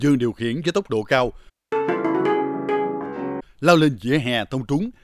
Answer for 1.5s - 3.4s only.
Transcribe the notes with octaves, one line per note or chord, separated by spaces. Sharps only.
C#3 A4
E3 G3 F4
C#3 E4
F#4
E3 G3 G#4
C#3
E3 G3
C#3 G#4
E3 G3
C#2
C#3 F#3